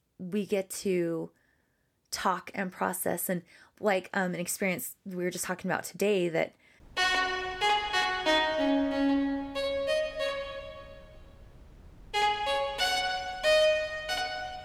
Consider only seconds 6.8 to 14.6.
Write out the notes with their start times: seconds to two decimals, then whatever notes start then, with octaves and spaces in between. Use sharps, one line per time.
6.96 F#4
7.61 G#4
7.93 F#4
8.26 D#4
8.58 C#4
8.91 C#4
9.55 C#5
9.87 D#5
10.19 C#5
12.14 G#4
12.46 C#5
12.78 F#5
13.43 D#5
14.08 F#5